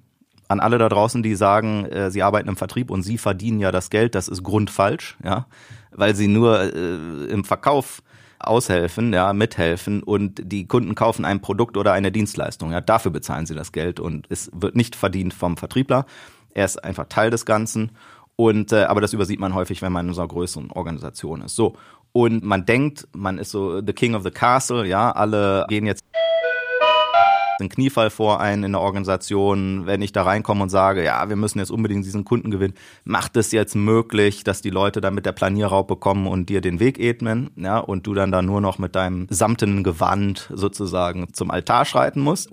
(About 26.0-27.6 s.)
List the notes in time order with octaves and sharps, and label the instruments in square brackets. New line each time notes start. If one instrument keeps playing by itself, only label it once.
[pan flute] E5
B4
[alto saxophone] D#5 [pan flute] B5
[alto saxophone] F5 [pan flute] G5